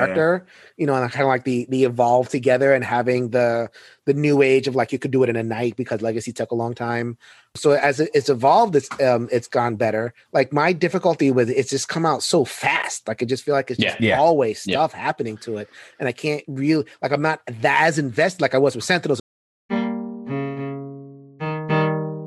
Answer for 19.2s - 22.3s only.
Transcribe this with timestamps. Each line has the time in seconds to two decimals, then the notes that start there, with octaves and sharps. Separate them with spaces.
19.71 G3 A#3
20.28 C#3
21.40 D#3
21.69 D#3 G3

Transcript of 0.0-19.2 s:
character. You know, and I kind of like the the evolve together and having the the New Age of like you could do it in a night because Legacy took a long time. So as it, it's evolved, it's um it's gone better. Like my difficulty with it, it's just come out so fast. Like I just feel like it's just Yeah. Yeah. always Yeah. stuff happening to it, and I can't really like I'm not that as invested like I was with Sentinels